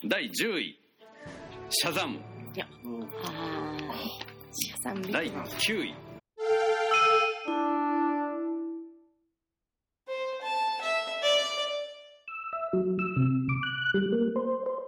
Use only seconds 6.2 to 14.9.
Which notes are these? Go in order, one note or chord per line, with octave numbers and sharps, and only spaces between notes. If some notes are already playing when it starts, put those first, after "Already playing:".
A4 F5 G5
E6 D#7
D4 E4
C5
A5
E5
D5
E6
E5
F#3
E6
C3
D6
F#6
G3
A#3
C5
C5